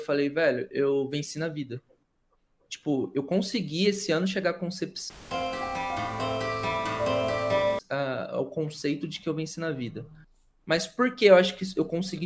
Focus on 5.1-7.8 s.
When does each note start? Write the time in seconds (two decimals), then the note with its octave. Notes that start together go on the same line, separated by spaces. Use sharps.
5.31 C4 F5
5.53 G4
5.61 G5
5.75 G3
5.90 F5
5.97 A2
6.19 C4 E5
6.40 G4
6.63 G3 E5
6.85 A2
6.99 D5
7.06 C4 E5
7.22 E5
7.28 G4 D5
7.50 G3 D5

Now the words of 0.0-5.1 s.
falei, velho, eu venci na vida. Tipo, eu consegui esse ano chegar